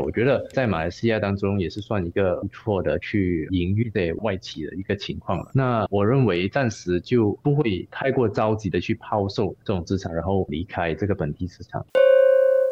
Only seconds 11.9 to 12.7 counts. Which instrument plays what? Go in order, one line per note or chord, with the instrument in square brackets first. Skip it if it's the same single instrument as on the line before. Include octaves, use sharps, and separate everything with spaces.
[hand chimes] C5 C#5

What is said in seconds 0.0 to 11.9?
我觉得在马来西亚当中也是算一个不错的去营运的外企的一个情况了。那我认为暂时就不会太过着急的去抛售这种资产，然后离开这个本地市场。